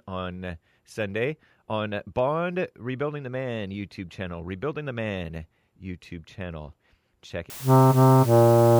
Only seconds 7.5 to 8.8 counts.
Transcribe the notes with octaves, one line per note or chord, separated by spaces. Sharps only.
C3
C3
A#2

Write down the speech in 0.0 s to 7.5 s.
on Sunday on Bond Rebuilding the Man YouTube channel. Rebuilding the Man YouTube channel. Check